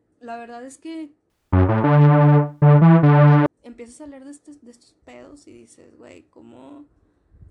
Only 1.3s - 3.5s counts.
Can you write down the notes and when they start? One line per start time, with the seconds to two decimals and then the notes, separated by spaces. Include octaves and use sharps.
1.52 F#2
1.69 A2
1.84 D3
2.62 D3
2.82 E3
3.03 D3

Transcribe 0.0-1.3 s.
la verdad es que